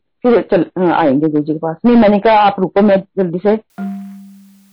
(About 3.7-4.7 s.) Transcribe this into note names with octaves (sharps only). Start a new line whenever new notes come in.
G3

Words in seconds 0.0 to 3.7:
फिर चल आएँगे गुरु जी के पास। नहीं, मैंने कहा, आप रुको, मैं जल्दी से